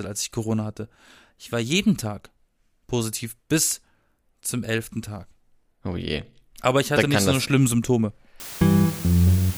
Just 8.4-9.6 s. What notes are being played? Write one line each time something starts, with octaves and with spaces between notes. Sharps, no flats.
G2 E3
F2
F#2